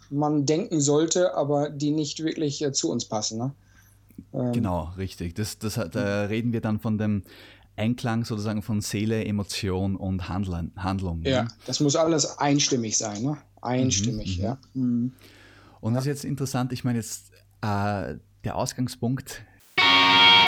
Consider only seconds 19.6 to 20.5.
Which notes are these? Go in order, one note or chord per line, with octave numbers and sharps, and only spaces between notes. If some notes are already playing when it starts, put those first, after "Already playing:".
F#4 A#4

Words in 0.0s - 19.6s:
man denken sollte, aber die nicht wirklich äh, zu uns passen. Ne? Ähm, genau, richtig. Das, das, da reden wir dann von dem Einklang sozusagen von Seele, Emotion und Handlung. Handlung ja, ne? das muss alles einstimmig sein, ne? Einstimmig, mhm, ja. Mhm. Und das ist jetzt interessant, ich meine jetzt, äh, der Ausgangspunkt